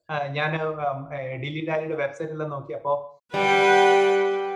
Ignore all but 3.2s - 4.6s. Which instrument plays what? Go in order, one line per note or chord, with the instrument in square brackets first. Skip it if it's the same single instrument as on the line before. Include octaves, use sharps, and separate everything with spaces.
[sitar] G3 [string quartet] B4 F#5 G5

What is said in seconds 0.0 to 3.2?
ഞാൻ ഡില്ലി ഡാലിയുടെ വെബ്സൈറ്റിൽ നോക്കിയപ്പോൾ